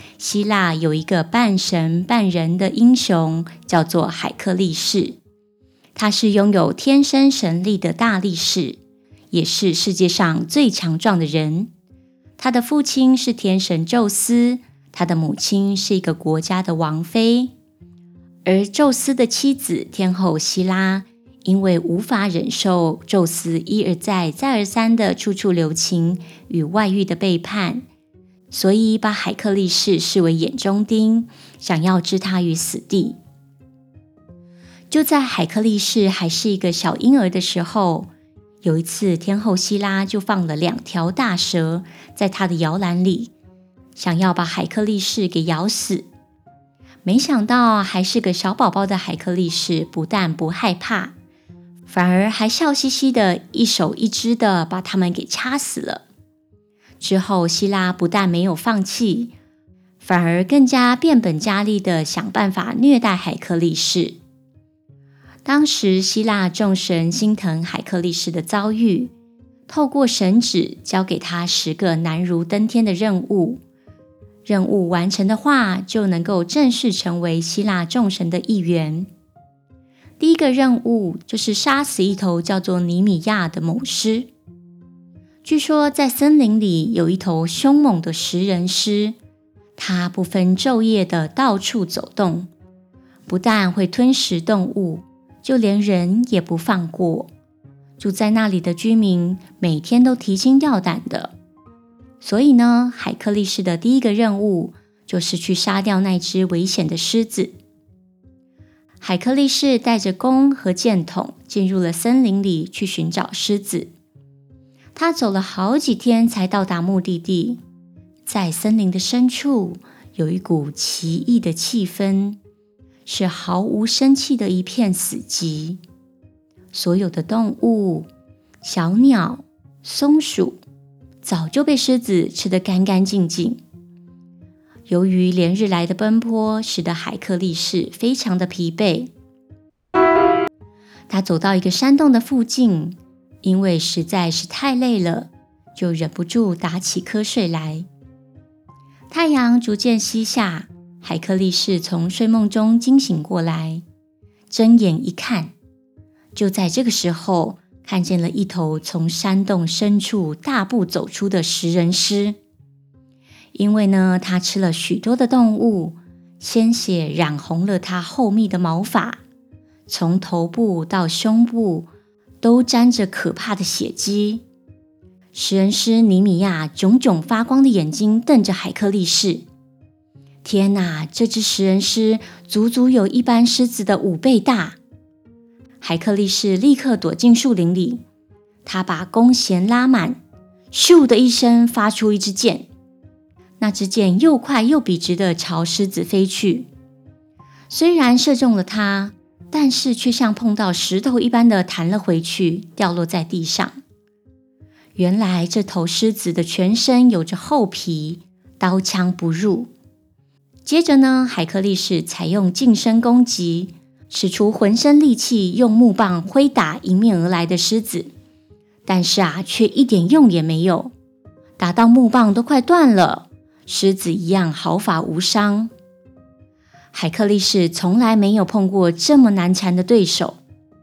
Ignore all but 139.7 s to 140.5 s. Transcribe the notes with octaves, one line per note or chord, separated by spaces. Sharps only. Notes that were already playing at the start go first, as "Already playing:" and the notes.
E4 F#4
F4 G4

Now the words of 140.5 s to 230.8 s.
他走到一个山洞的附近，因为实在是太累了，就忍不住打起瞌睡来。太阳逐渐西下，海克力士从睡梦中惊醒过来，睁眼一看，就在这个时候。看见了一头从山洞深处大步走出的食人狮，因为呢，它吃了许多的动物，鲜血染红了它厚密的毛发，从头部到胸部都沾着可怕的血迹。食人狮尼米亚炯炯发光的眼睛瞪着海克力士，天哪，这只食人狮足足有一般狮子的五倍大。海克力士立刻躲进树林里，他把弓弦拉满，咻的一声发出一支箭。那支箭又快又笔直地朝狮子飞去，虽然射中了它，但是却像碰到石头一般的弹了回去，掉落在地上。原来这头狮子的全身有着厚皮，刀枪不入。接着呢，海克力士采用近身攻击。使出浑身力气，用木棒挥打迎面而来的狮子，但是啊，却一点用也没有，打到木棒都快断了，狮子一样毫发无伤。海克力士从来没有碰过这么难缠的对手，